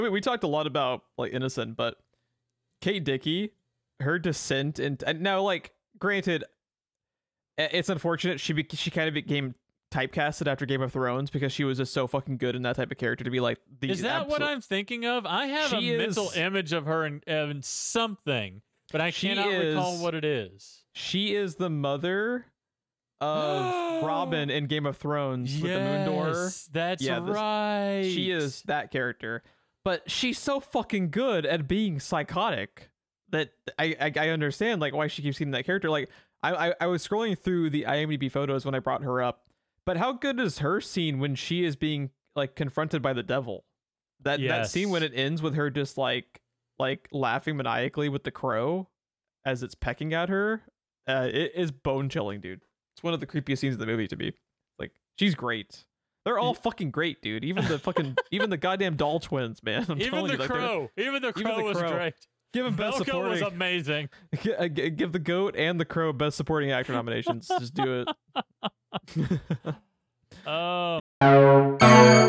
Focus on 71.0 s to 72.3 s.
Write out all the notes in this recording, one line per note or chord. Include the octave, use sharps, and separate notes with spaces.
C#3
B2 A3 G6 C#7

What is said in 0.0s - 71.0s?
we, we talked a lot about like innocent, but Kate Dickie, her descent and, and now like granted, it's unfortunate she be, she kind of became typecasted after Game of Thrones because she was just so fucking good in that type of character to be like the Is that what I'm thinking of? I have She a mental image of her in, in something, but I She cannot recall what it is. She is the mother of Robin in Game of Thrones with the moon door. Yes, That's Yeah, this- right. She is that character, but she's so fucking good at being psychotic that I I, I understand like why she keeps getting that character. Like I, I I was scrolling through the IMDb photos when I brought her up, but how good is her scene when she is being like confronted by the devil? That that scene when it ends with her just like like laughing maniacally with the crow as it's pecking at her, uh, it is bone chilling, dude. It's one of the creepiest scenes of the movie to me. Like she's great. They're all fucking great, dude. Even the fucking even the goddamn doll twins, man. I'm Even the you, like, crow. Even the even crow the was crow. great. Give him best Velko was amazing. Uh, give the goat and the crow best supporting actor nominations. Just do it. Oh